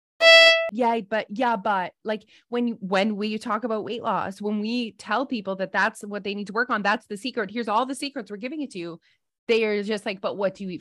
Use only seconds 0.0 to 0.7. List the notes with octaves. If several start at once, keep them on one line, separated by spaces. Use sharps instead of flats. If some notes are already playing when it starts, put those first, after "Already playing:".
E5